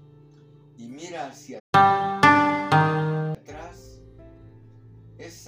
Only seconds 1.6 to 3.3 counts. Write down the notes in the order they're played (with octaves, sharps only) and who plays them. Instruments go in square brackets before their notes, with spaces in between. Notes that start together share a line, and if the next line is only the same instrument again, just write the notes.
[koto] G3
D4
D#3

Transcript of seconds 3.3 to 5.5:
atrás es